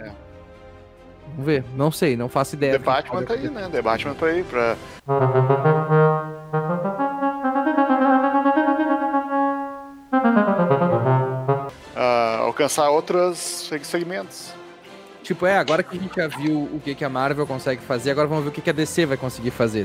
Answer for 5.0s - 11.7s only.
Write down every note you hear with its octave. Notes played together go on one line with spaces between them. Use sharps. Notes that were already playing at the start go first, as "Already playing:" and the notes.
C#3
C3
C3
C#3
D#3
D#3
D#3
F3
G3
C#4
C#4
C4
C#4
D#4
C#4
C4
C4
C#4
C4
C#4
C#4
C#4
D#4
C#4
D#4
C#4
C#4
C#4
C#4
C4
A#3
G#3
G3
F3
C#3
F3
A#2
C3
C#3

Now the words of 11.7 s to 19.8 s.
uh, alcançar outros segmentos. Tipo, é, agora que a gente já viu o que, que a Marvel consegue fazer, agora vamos ver o que, que a DC vai conseguir fazer.